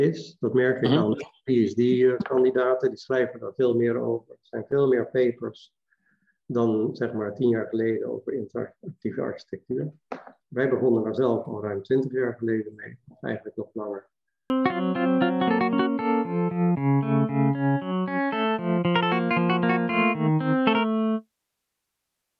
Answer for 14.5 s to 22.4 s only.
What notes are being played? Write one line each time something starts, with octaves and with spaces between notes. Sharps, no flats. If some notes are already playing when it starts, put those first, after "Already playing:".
Already playing: C4
F#4
F#3 F4
C4 F4
F#3 F4
F#4
A#3 A4
F#4
C#4
F#4
A#3 A4
F3
F3
C#3
A3
C#3
C#4
F#3
C#4
A3 A4
F3
F3
A#4
A4
A#3 F#4
F4
F3
F#4
A#3
F#4
A3 F4
D#3
C4
A3 A4
A#4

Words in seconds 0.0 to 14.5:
is. Dat merk ik aan de PhD-kandidaten, die schrijven daar veel meer over. Er zijn veel meer papers dan zeg maar tien jaar geleden over interactieve architectuur. Wij begonnen daar zelf al ruim twintig jaar geleden mee, of eigenlijk nog langer.